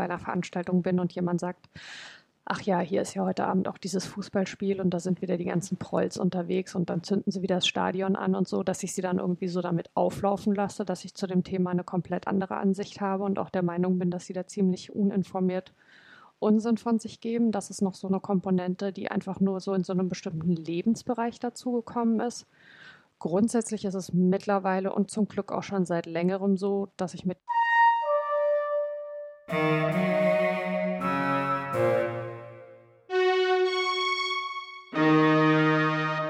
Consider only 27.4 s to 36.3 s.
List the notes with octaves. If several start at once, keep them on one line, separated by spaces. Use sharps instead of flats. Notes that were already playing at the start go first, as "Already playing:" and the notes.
A#5
D5
D#3 E5
F#3 D#5
C#3 E6
A#2 C5
F#4
C#6
D#3 D#4